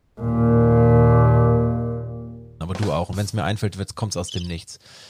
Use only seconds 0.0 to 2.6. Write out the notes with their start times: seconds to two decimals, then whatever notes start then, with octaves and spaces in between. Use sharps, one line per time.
0.21 D#2 A#2